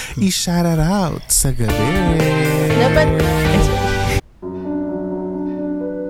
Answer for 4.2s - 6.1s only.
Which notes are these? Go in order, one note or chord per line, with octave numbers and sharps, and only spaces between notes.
F#2
D4
F#3
F#3
D4
D4
B4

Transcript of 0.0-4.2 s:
i-shout out sa gabi. Dapat,